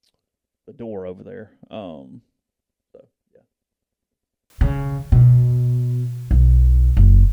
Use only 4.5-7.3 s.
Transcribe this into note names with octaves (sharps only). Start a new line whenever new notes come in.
C#3
B2
B1
F#1